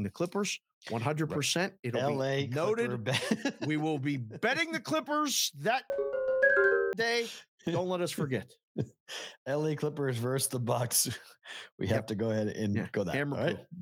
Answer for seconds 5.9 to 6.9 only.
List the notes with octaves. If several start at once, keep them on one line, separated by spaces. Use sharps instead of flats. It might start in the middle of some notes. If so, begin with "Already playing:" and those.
Already playing: C#5
G#4
C5
C5
C#5 G#6
G6
G4 F6
G6
A#4